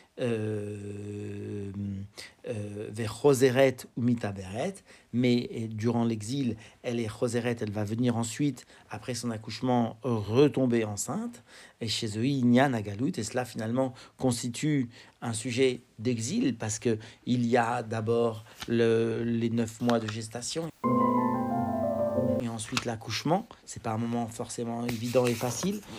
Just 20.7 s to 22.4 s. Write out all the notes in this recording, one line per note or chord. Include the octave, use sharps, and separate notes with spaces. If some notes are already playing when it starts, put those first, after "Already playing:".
B2 A3 C4 C6
B5
A5
G5
B2 A3 C4 F5
E5
D5
D5
B2 A3 C4 C5